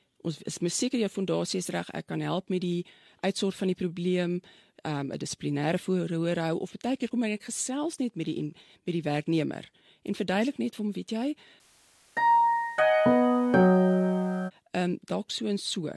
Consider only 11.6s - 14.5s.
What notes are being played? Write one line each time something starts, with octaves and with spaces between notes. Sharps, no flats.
A#5
D#5 F#5 G#5
B3
F#3 G5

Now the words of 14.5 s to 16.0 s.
ehm um, dalk so en so.